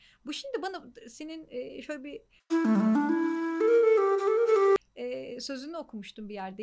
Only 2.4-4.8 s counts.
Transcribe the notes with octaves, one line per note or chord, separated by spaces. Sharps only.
E4
A3
G3
A3
D4
E4
A4
A#4
A4
G4
G4
A4
A#4
A4
G4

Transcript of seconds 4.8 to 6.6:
e, sözünü okumuştum bir yerde.